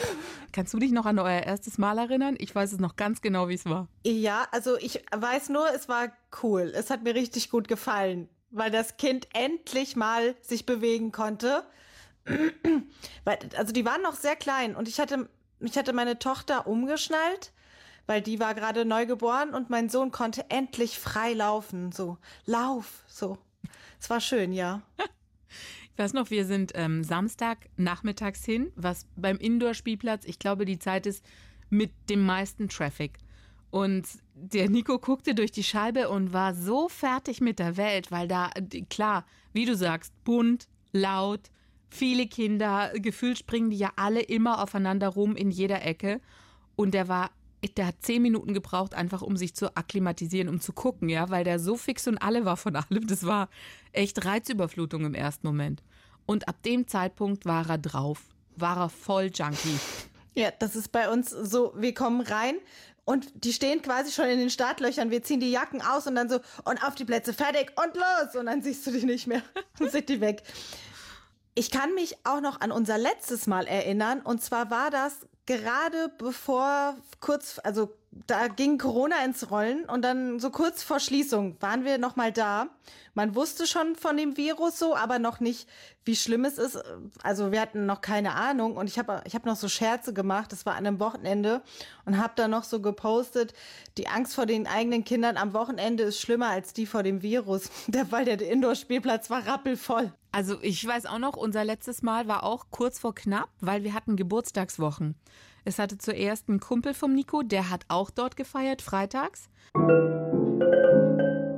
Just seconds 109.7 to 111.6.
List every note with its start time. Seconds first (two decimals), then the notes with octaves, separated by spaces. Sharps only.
109.75 D#3 G3 B3 E4 G4
109.89 B4
110.32 C#3 F3 A3
110.61 C5
110.73 C#5
110.84 C5
110.90 D#3 G#3 C#4
111.19 C#5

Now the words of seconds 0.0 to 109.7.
Kannst du dich noch an euer erstes Mal erinnern? Ich weiß es noch ganz genau, wie es war. Ja, also ich weiß nur, es war cool. Es hat mir richtig gut gefallen, weil das Kind endlich mal sich bewegen konnte. also die waren noch sehr klein und ich hatte, ich hatte meine Tochter umgeschnallt, weil die war gerade neu geboren und mein Sohn konnte endlich frei laufen. So, lauf, so. Es war schön, ja. Ich weiß noch, wir sind ähm, Samstag nachmittags hin, was beim Indoor-Spielplatz, ich glaube, die Zeit ist mit dem meisten Traffic. Und der Nico guckte durch die Scheibe und war so fertig mit der Welt, weil da, klar, wie du sagst, bunt, laut, viele Kinder, gefühlt springen die ja alle immer aufeinander rum in jeder Ecke. Und der war, der hat zehn Minuten gebraucht, einfach um sich zu akklimatisieren, um zu gucken, ja, weil der so fix und alle war von allem. Das war echt Reizüberflutung im ersten Moment. Und ab dem Zeitpunkt war er drauf, war er voll Junkie. Ja, das ist bei uns so, wir kommen rein und die stehen quasi schon in den Startlöchern. Wir ziehen die Jacken aus und dann so, und auf die Plätze, fertig und los. Und dann siehst du die nicht mehr und sind die weg. Ich kann mich auch noch an unser letztes Mal erinnern. Und zwar war das gerade bevor kurz, also da ging Corona ins Rollen und dann so kurz vor Schließung waren wir noch mal da. Man wusste schon von dem Virus so, aber noch nicht, wie schlimm es ist. Also wir hatten noch keine Ahnung und ich habe ich hab noch so Scherze gemacht. Das war an einem Wochenende und habe da noch so gepostet, die Angst vor den eigenen Kindern am Wochenende ist schlimmer als die vor dem Virus. Der weil der Indoor-Spielplatz war rappelvoll. Also ich weiß auch noch, unser letztes Mal war auch kurz vor knapp, weil wir hatten Geburtstagswochen. Es hatte zuerst einen Kumpel vom Nico, der hat auch dort gefeiert, freitags.